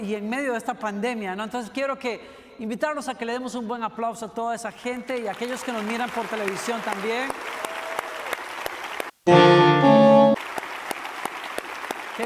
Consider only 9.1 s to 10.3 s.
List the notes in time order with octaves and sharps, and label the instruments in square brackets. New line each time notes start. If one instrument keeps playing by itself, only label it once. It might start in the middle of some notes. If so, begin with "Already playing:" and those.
[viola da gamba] D3 D#3 D4 [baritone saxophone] F3
[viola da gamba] A3 [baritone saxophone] C#4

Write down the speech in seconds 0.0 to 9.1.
y en medio de esta pandemia, ¿no? Entonces quiero que invitarlos a que le demos un buen aplauso a toda esa gente y a aquellos que nos miran por televisión también.